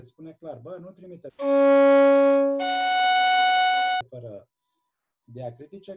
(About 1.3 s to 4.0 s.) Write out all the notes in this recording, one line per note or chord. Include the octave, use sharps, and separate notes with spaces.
C#4
F#5